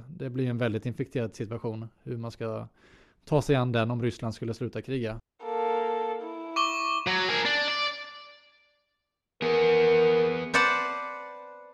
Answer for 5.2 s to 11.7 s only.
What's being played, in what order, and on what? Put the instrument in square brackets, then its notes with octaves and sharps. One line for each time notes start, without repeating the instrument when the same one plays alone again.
[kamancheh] A#3 A4
E4
[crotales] C#6 D6 G7
[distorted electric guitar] F#3
G#4 A#4
D4
D5
[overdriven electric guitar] B3 G#4 [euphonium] A#4
[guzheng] B4 C5 D5 F#5 A5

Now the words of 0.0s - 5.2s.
Det blir en väldigt infekterad situation hur man ska ta sig an den om Ryssland skulle sluta kriga.